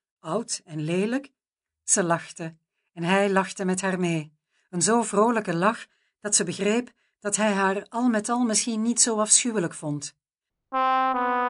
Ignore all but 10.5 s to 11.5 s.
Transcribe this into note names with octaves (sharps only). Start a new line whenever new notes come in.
C4
B3